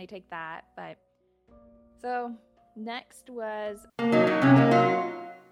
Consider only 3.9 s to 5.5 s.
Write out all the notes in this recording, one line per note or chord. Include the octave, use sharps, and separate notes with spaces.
A#3
F#3 D#4
F#3
C3 C#4
A#3 D#4
F#3 F4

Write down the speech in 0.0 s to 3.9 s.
they take that. But so next was